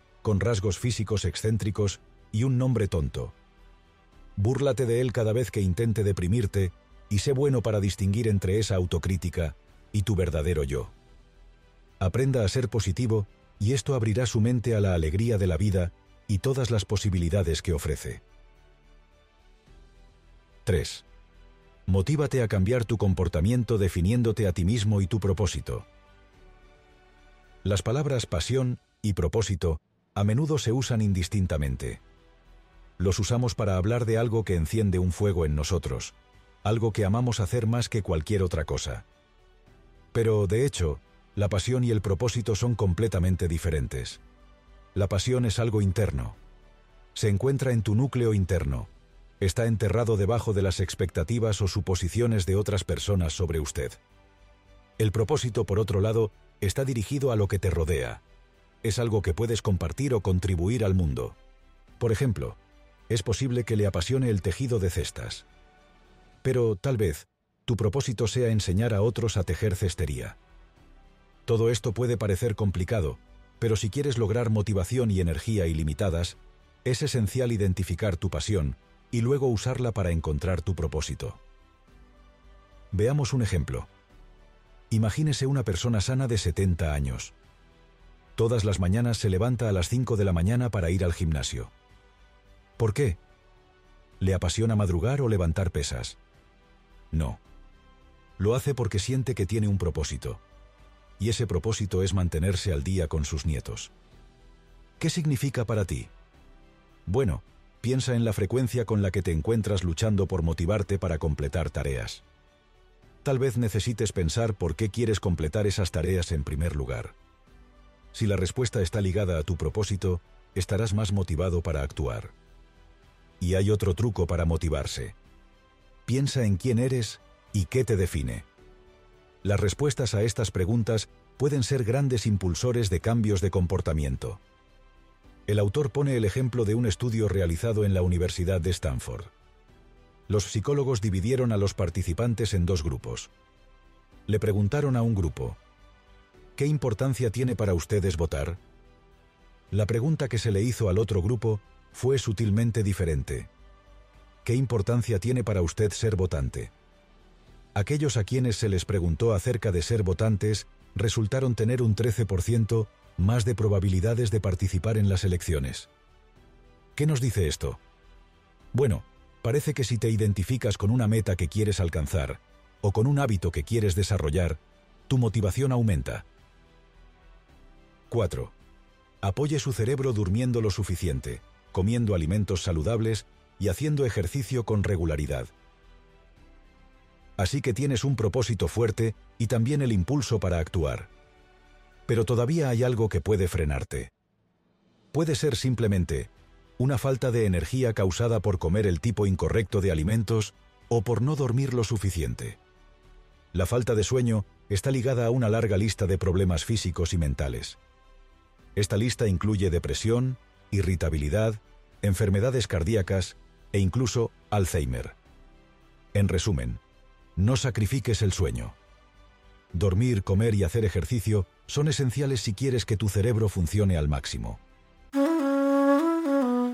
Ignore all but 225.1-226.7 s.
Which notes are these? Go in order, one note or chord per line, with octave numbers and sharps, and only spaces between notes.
C#4
E4
C#4
E4
E4
C#4
B3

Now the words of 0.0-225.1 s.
con rasgos físicos excéntricos y un nombre tonto, búrlate de él cada vez que intente deprimirte y sé bueno para distinguir entre esa autocrítica y tu verdadero yo. Aprenda a ser positivo y esto abrirá su mente a la alegría de la vida y todas las posibilidades que ofrece. 3. Motívate a cambiar tu comportamiento definiéndote a ti mismo y tu propósito. Las palabras pasión y propósito a menudo se usan indistintamente. Los usamos para hablar de algo que enciende un fuego en nosotros, algo que amamos hacer más que cualquier otra cosa. Pero, de hecho, la pasión y el propósito son completamente diferentes. La pasión es algo interno. Se encuentra en tu núcleo interno. Está enterrado debajo de las expectativas o suposiciones de otras personas sobre usted. El propósito, por otro lado, está dirigido a lo que te rodea. Es algo que puedes compartir o contribuir al mundo. Por ejemplo, es posible que le apasione el tejido de cestas. Pero, tal vez, tu propósito sea enseñar a otros a tejer cestería. Todo esto puede parecer complicado, pero si quieres lograr motivación y energía ilimitadas, es esencial identificar tu pasión y luego usarla para encontrar tu propósito. Veamos un ejemplo. Imagínese una persona sana de 70 años. Todas las mañanas se levanta a las 5 de la mañana para ir al gimnasio. ¿Por qué? ¿Le apasiona madrugar o levantar pesas? No. Lo hace porque siente que tiene un propósito y ese propósito es mantenerse al día con sus nietos. ¿Qué significa para ti? Bueno, piensa en la frecuencia con la que te encuentras luchando por motivarte para completar tareas. Tal vez necesites pensar por qué quieres completar esas tareas en primer lugar. Si la respuesta está ligada a tu propósito, estarás más motivado para actuar. Y hay otro truco para motivarse. Piensa en quién eres y qué te define. Las respuestas a estas preguntas pueden ser grandes impulsores de cambios de comportamiento. El autor pone el ejemplo de un estudio realizado en la Universidad de Stanford. Los psicólogos dividieron a los participantes en dos grupos. Le preguntaron a un grupo, ¿qué importancia tiene para ustedes votar? La pregunta que se le hizo al otro grupo fue sutilmente diferente. ¿Qué importancia tiene para usted ser votante? aquellos a quienes se les preguntó acerca de ser votantes resultaron tener un 13% más de probabilidades de participar en las elecciones. ¿Qué nos dice esto? Bueno, parece que si te identificas con una meta que quieres alcanzar o con un hábito que quieres desarrollar, tu motivación aumenta. 4. Apoye su cerebro durmiendo lo suficiente, comiendo alimentos saludables y haciendo ejercicio con regularidad así que tienes un propósito fuerte y también el impulso para actuar. Pero todavía hay algo que puede frenarte. Puede ser simplemente una falta de energía causada por comer el tipo incorrecto de alimentos o por no dormir lo suficiente. La falta de sueño está ligada a una larga lista de problemas físicos y mentales. Esta lista incluye depresión, irritabilidad, enfermedades cardíacas e incluso Alzheimer. En resumen, no sacrifiques el sueño. Dormir, comer y hacer ejercicio son esenciales si quieres que tu cerebro funcione al máximo.